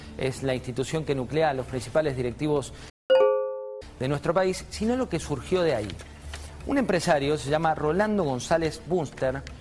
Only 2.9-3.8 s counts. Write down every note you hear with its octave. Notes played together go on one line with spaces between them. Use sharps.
C5
A5
G#4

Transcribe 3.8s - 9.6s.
de nuestro país, sino lo que surgió de ahí. Un empresario se llama Rolando González Bunster,